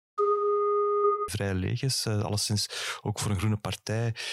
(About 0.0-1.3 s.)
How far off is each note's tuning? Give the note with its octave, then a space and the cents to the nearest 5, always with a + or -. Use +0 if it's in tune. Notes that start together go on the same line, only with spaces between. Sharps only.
G#4 -15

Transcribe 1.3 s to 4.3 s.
vrij leeg is. Uh, alleszins ook voor een groene partij